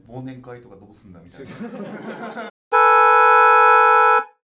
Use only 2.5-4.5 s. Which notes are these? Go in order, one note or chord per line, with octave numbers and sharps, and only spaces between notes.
A4 B4 G#5